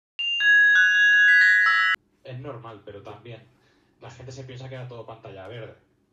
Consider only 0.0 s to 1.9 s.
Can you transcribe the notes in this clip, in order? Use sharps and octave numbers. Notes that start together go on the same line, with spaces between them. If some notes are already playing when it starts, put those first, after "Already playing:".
F7
G#6
F#6
G#6
G#6
B6
A#6
E6